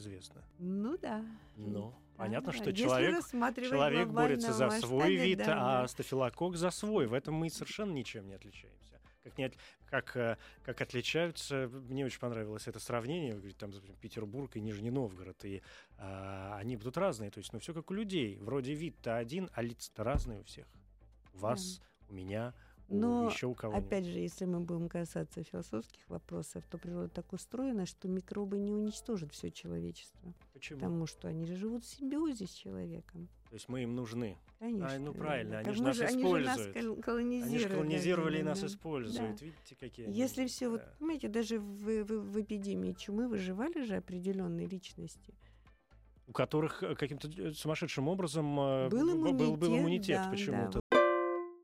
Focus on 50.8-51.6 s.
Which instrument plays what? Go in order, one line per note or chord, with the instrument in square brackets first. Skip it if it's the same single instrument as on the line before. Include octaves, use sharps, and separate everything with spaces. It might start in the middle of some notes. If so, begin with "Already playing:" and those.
[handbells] F4 [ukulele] C5 D5